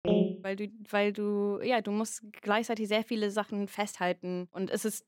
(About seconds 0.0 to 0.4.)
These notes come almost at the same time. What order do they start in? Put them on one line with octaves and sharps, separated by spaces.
F3 G#3 F#3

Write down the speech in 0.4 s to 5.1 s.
weil du, weil du, ja, du musst gleichzeitig sehr viele Sachen festhalten und es ist